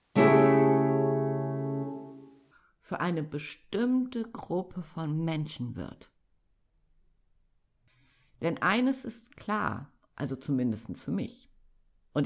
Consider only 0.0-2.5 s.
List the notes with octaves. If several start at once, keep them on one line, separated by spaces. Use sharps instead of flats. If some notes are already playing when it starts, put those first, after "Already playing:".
C#3 A3 C#4 E4 G4 G#4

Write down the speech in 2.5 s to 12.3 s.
für eine bestimmte Gruppe von Menschen wird. Denn eines ist klar, also zumindest für mich, und